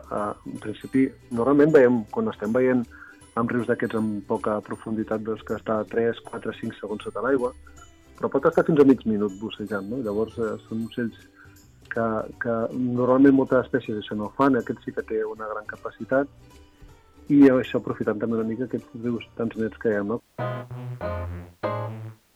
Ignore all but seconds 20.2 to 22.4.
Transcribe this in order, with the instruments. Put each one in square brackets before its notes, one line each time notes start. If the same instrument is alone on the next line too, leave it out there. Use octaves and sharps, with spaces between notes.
[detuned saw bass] B2 [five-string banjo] F3 G#3 B3 E4
[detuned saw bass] B2
[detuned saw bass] F2 [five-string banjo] F3 G#3 D4
[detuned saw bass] A2 [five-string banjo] G#3 D4 G#4 C5